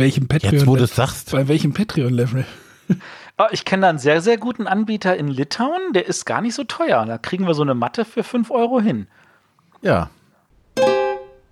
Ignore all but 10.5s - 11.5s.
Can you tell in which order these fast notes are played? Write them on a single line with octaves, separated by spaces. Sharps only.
C5 G#5 G4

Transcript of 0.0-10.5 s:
welchem Patreon? Jetzt, wo du sagst, bei welchem Patreon-Level? Ich kenne da einen sehr, sehr guten Anbieter in Litauen, der ist gar nicht so teuer. Da kriegen wir so eine Matte für 5 Euro hin. ja.